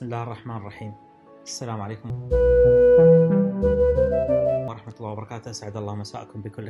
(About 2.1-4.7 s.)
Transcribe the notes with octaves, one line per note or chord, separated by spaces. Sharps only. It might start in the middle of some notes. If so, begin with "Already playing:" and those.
Already playing: B2
B1 B4
B2
E3
G3
D2 B4
B4
C3 C5
E5
C3 D5
E5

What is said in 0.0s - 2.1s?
الله الرحمن الرحيم. السلام عليكم